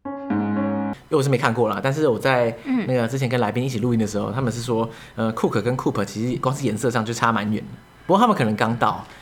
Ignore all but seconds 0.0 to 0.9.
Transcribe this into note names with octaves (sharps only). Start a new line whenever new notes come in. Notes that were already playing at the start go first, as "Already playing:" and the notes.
C#4
G#2
C#4